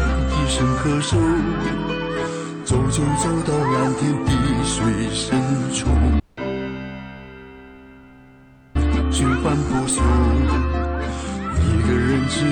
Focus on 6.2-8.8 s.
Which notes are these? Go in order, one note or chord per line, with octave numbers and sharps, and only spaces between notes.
C2 G3